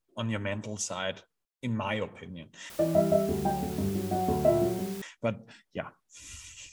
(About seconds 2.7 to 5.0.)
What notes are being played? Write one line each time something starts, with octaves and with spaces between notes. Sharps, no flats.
E3 D5
G3 E5
G3 E5
D2
F#3 G5
D2
G2
F#3
F#3 F#5
D2
A#2 E5
F#3
G3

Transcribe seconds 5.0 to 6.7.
But yeah.